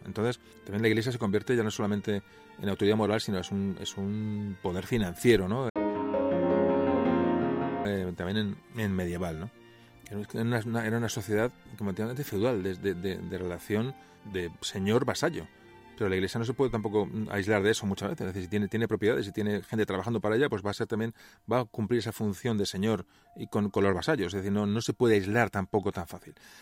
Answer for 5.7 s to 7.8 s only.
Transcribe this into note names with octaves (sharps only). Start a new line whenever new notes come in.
G#3 D#4
F#2
F#2 C#4
F3
C4
G#3 C#4
F#2
F#2 C4
A#3
F3 C4
D#4
C#3
C#3